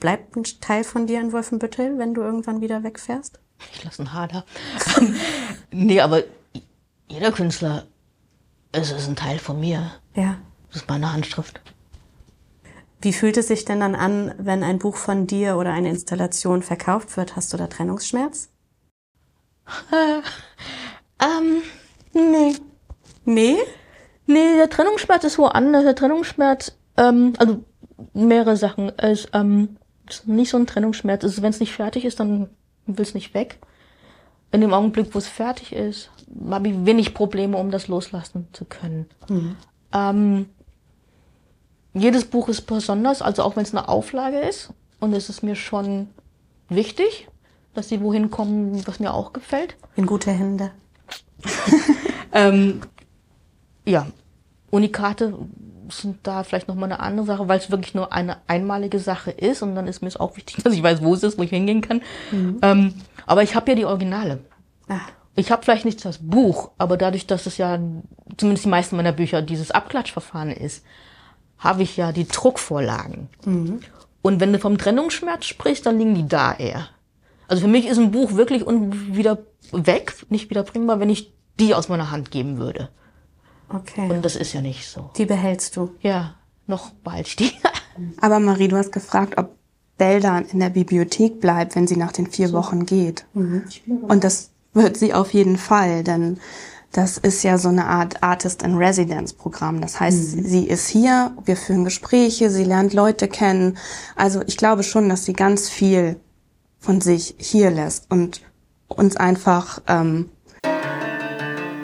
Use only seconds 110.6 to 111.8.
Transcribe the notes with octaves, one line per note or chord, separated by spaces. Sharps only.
F3 C#4 D#4
D3
A3
A3
D3
F3